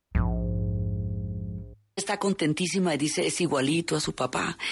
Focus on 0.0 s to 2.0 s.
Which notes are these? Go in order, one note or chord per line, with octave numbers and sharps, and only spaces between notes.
A#1 F2 G#2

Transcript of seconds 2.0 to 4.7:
está contentísima y dice, es igualito a su papá.